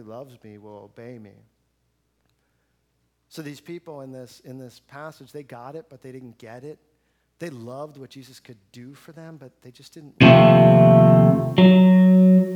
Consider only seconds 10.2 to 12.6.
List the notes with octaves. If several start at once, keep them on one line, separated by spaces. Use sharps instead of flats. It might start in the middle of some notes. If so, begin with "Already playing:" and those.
D#2 C3 F3 G#3 A3 C4
F#3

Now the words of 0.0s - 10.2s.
who loves me will obey me. So these people in this, in this passage, they got it, but they didn't get it. They loved what Jesus could do for them, but they just didn't